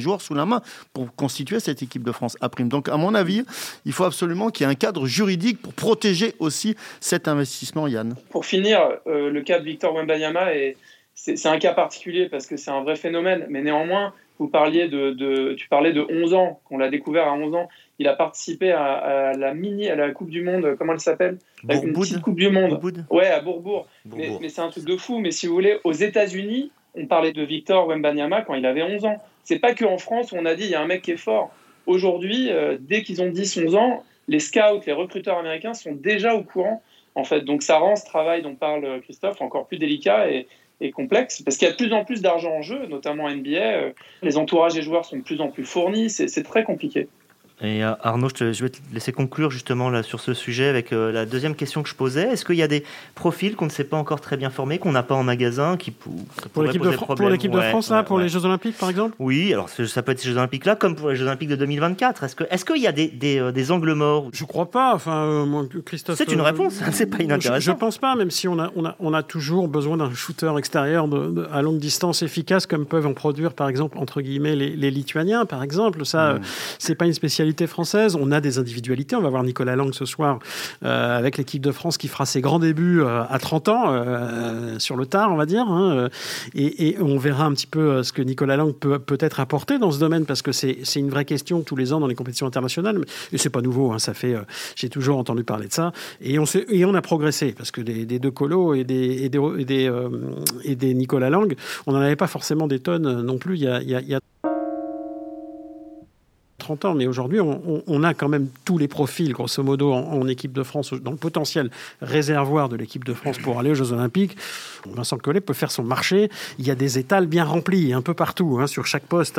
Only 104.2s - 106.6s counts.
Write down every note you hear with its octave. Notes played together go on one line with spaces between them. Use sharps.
D#4 E4 C#5 E5 F5